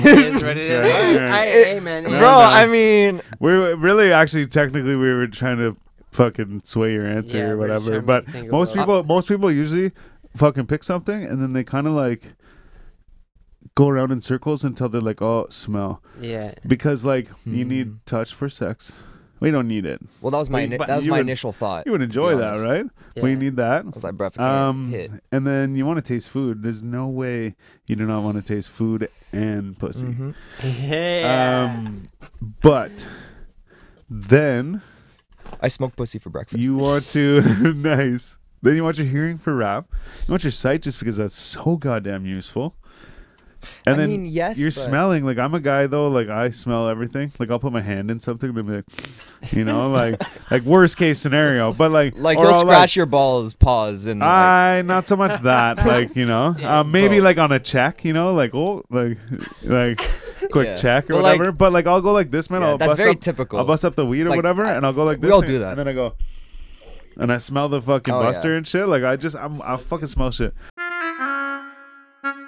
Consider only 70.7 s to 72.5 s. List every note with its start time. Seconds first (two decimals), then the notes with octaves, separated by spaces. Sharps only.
70.78 F4
70.90 F4
71.02 E4
71.20 C4
71.26 C#4
72.24 C#4